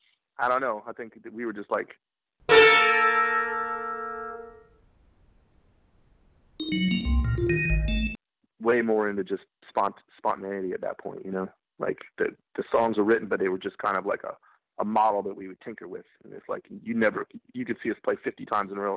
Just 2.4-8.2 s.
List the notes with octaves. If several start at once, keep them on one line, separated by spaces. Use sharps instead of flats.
A#3 A4 A#4
D#4
F#3
A#3
C2
A#2
F4
D#3
G#1
A3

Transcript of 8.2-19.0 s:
way more into just spont- spontaneity at that point. You know, like the the songs were written, but they were just kind of like a a model that we would tinker with. And it's like you never, you could see us play 50 times in a row,